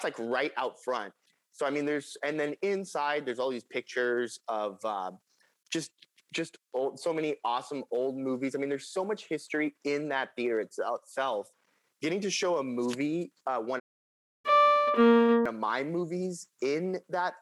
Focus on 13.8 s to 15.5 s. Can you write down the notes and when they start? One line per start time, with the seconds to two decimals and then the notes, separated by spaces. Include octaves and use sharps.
14.46 D5
14.96 A#3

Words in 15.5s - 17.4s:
of my movies in that